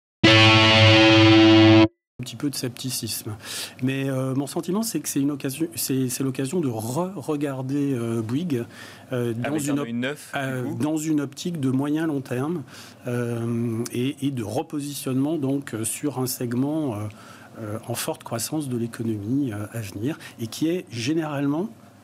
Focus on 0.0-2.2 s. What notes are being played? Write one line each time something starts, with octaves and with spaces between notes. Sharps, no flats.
E4 C#5